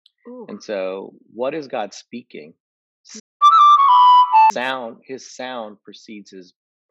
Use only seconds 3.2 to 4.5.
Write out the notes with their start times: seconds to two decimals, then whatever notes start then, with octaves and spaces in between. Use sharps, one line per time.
3.42 D6
3.51 E6
3.58 D6
3.77 C#6
3.88 B5
4.33 A5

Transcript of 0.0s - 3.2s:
Ooh. And so, what is God speaking? Hmm.